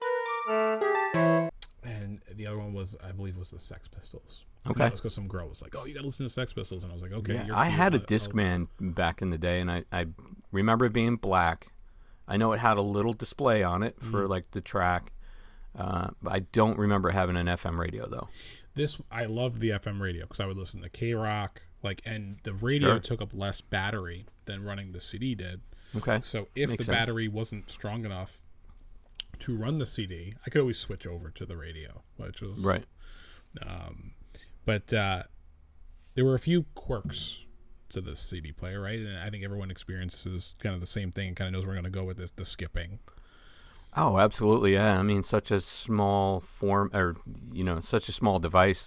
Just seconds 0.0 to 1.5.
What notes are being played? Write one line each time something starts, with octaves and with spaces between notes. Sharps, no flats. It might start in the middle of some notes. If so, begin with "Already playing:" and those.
A#4 B4
D6
A3 A4 F6
G4 G#4
A5
E3 E4 C5 C#5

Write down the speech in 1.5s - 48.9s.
and the other one was, I believe, was the Sex Pistols. Okay. That was because some girl was like, "Oh, you got to listen to Sex Pistols," and I was like, "Okay." Yeah, I had a Discman back in the day, and I, I remember it being black. I know it had a little display on it for like the track, uh, but I don't remember having an FM radio though. This I loved the FM radio because I would listen to K Rock, like, and the radio Sure. took up less battery than running the CD did. Okay. So if Makes the sense. battery wasn't strong enough to run the CD, I could always switch over to the radio, which was Right. But uh, there were a few quirks to this CD player, right? And I think everyone experiences kind of the same thing and kind of knows where we're going to go with this the skipping. Oh, absolutely. Yeah. I mean, such a small form, or you know, such a small device.